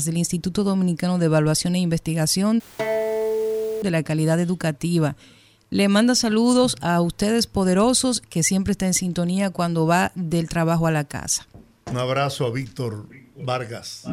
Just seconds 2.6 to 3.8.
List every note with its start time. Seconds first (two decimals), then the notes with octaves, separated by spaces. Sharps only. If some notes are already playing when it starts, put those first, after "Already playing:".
2.79 A3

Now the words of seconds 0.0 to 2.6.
del Instituto Dominicano de Evaluación e Investigación